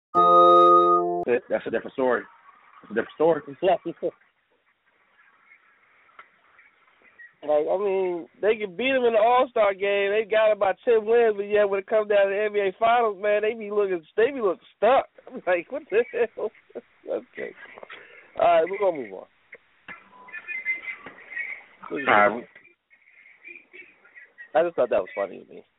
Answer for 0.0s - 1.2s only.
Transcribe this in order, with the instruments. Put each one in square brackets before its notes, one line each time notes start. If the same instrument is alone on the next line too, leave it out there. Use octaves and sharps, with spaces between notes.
[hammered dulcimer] F3 A4 [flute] D#6